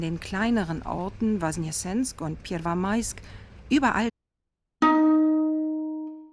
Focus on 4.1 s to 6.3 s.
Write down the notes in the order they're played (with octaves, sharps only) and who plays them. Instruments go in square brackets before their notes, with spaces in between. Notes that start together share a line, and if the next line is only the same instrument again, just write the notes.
[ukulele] D#4